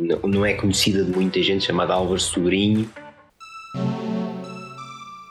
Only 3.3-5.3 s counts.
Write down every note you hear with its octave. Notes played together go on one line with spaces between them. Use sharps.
E6
C3 F#3 A3
E6
D6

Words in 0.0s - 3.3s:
não é conhecida de muita gente, chamada Álvaro Sobrinho,